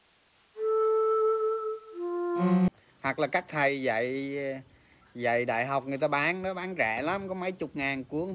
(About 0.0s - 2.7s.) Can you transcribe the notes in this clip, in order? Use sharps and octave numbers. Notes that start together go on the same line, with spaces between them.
A4
F4
F3 F#3